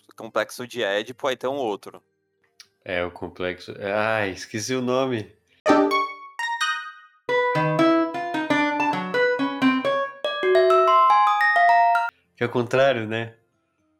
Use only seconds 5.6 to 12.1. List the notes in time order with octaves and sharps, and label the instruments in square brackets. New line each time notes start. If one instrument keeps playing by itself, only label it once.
[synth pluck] D4 G4 A4 D5 D#5
C#6
A#5 A#6
D#6 F#6 G6 A#6
[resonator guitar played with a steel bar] B4
D#3
E4
F4
D#4
D4
A5
F#3
B4
C#4
C4
C#5
[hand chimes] D5
F#4
E5
E6
C6
G#5
D#6
A#6
F5
A#5
F6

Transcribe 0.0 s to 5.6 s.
complexo de Édipo, aí tem um outro. É, o complexo. Ai, esqueci o nome.